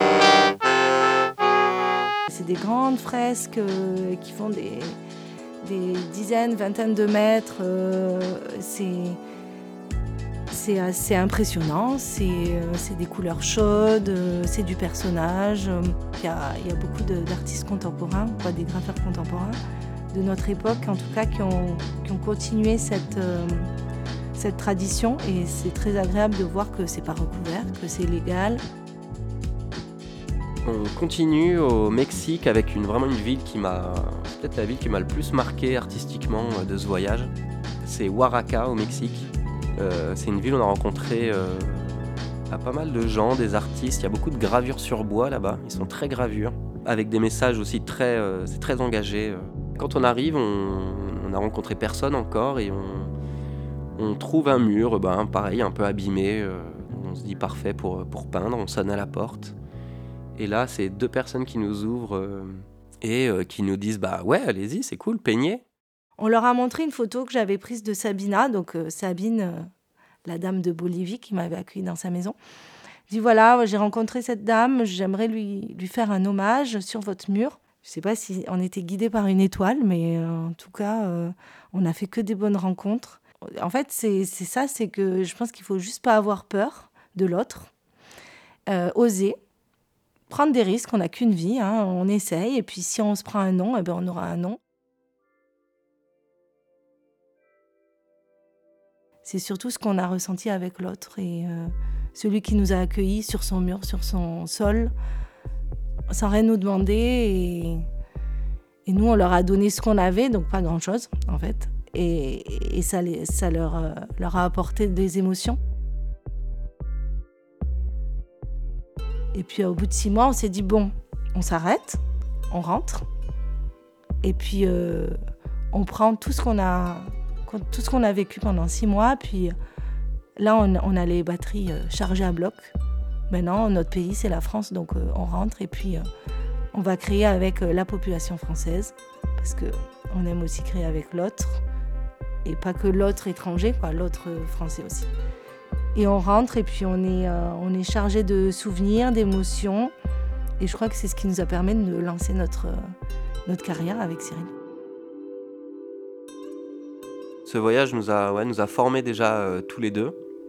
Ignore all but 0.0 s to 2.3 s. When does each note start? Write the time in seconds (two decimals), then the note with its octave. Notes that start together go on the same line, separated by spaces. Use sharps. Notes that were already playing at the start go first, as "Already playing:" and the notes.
Already playing: G2 D#3 F#3
0.20 G4
0.59 C3 F3 A4
1.00 A4
1.38 B2 F#3 G#4
1.78 G#4